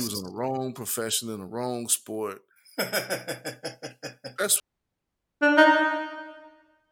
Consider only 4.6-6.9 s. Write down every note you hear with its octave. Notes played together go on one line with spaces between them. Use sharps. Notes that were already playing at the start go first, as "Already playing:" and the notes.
D4
D#4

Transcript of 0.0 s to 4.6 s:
was in the wrong profession in the wrong sport. That's